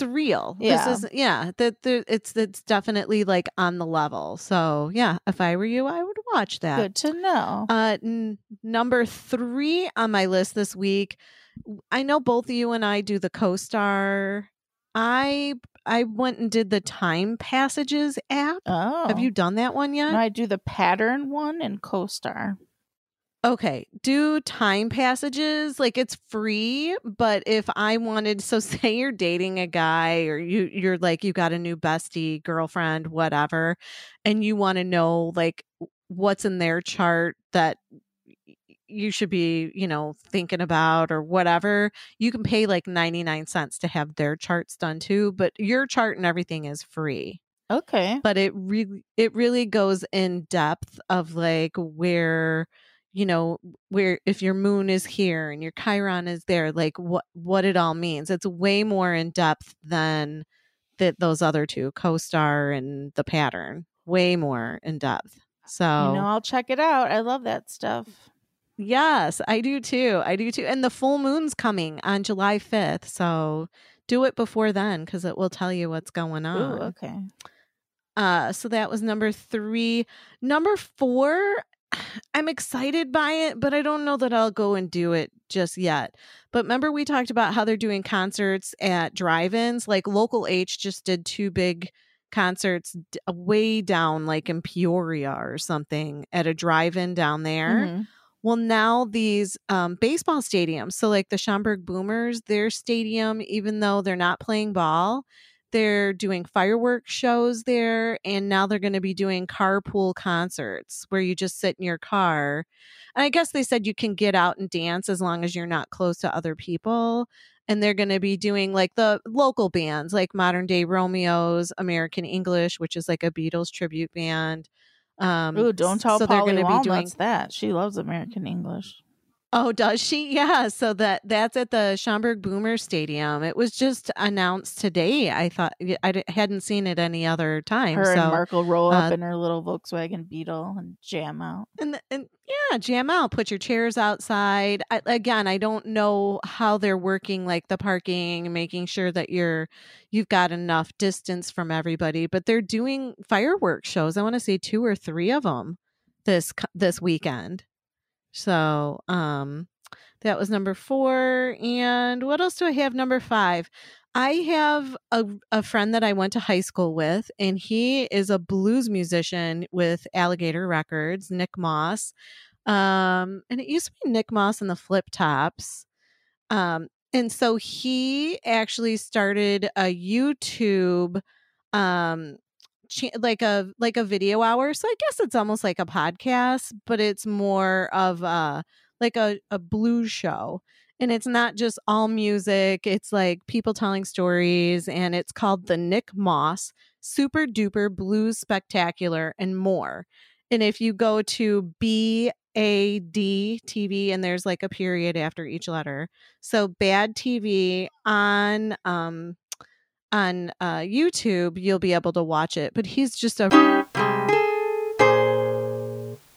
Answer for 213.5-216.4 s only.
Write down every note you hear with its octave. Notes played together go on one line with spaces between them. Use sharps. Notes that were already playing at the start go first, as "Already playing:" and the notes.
G3 C#4 D#4 G4
C3 G3 G#3
G#4 A4
A#2 G#4 C5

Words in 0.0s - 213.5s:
real. Yeah. This is yeah. That the, it's it's definitely like on the level. So yeah, if I were you, I would watch that. good to know. Uh, n- number three on my list this week. I know both you and I do the co-star. I I went and did the Time Passages app. oh, Have you done that one yet? No, I do the pattern one and co-star. Okay, do time passages like it's free, but if I wanted so say you're dating a guy or you you're like you got a new bestie, girlfriend, whatever, and you want to know like what's in their chart that you should be, you know, thinking about or whatever, you can pay like 99 cents to have their charts done too, but your chart and everything is free Okay. but it really it really goes in depth of like where you know where if your moon is here and your chiron is there like what what it all means it's way more in depth than that those other two co-star and the pattern way more in depth so You know, I'll check it out. I love that stuff. Yes i do too i do too and the full moon's coming on july 5th so do it before then because it will tell you what's going Ooh, on okay. Uh, so that was number three. Number four, I'm excited by it, but I don't know that I'll go and do it just yet. But remember, we talked about how they're doing concerts at drive ins? Like Local H just did two big concerts d- way down, like in Peoria or something, at a drive in down there. Mhm. Well, now these um, baseball stadiums, so like the Schaumburg Boomers, their stadium, even though they're not playing ball, they're doing fireworks shows there. And now they're going to be doing carpool concerts where you just sit in your car. And I guess they said you can get out and dance as long as you're not close to other people. And they're going to be doing like the local bands, like Modern Day Romeos, American English, which is like a Beatles tribute band. Um, Ooh, don't tell so Polly Walnuts that. She loves American English. Oh, does she? Yeah. So that that's at the Schaumburg Boomer Stadium. It was just announced today. I thought I d- hadn't seen it any other time. Her so, and Mark will roll up uh, in her little Volkswagen Beetle and jam out. and and yeah, jam out. Put your chairs outside. I, again, I don't know how they're working, like the parking, making sure that you're you've got enough distance from everybody. But they're doing fireworks shows. I want to say two or three of them this this weekend. So, um, that was number four. And what else do I have? Number five. I have a, a friend that I went to high school with, and he is a blues musician with Alligator Records, Nick Moss. Um, and it used to be Nick Moss and the Flip Tops. Um, and so he actually started a YouTube um like a like a video hour. So I guess it's almost like a podcast, but it's more of a like a a blues show. And it's not just all music. It's like people telling stories and it's called the Nick Moss Super Duper Blues Spectacular and more. And if you go to B A D TV and there's like a period after each letter. So bad TV on um on uh YouTube, you'll be able to watch it. But he's just a